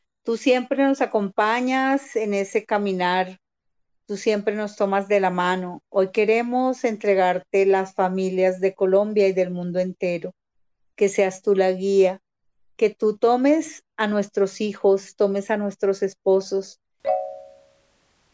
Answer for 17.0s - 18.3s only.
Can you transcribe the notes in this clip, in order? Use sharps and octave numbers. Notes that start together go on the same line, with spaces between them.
C#5 D#5 F#5